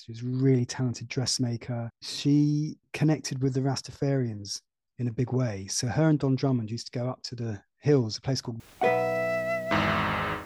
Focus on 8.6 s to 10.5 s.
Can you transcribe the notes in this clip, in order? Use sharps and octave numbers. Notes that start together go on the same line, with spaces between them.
B1 B4 E5 F#5
G#1 E2 G#2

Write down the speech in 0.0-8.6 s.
She was a really talented dressmaker. She connected with the Rastafarians in a big way. So her and Don Drummond used to go up to the hills, a place called